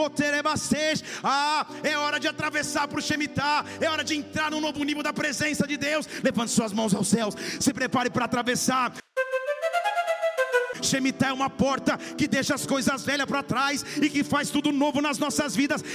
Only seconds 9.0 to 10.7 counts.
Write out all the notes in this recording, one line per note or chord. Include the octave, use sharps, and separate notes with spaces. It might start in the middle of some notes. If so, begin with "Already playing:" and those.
C5
C5
D5
E5
F5
G#5
F5
E5
E5
C5
B4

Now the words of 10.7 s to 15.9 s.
Shemitah é uma porta que deixa as coisas velhas para trás e que faz tudo novo nas nossas vidas.